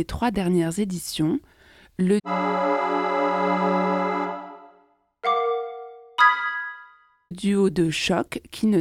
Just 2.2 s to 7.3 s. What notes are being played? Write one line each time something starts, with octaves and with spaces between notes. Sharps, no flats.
F#3 D4 G#4 F5 B5 E6
A#4 F5 F#5 D6
B5 D#6 F6 G#6 B6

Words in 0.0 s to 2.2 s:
trois dernières éditions, le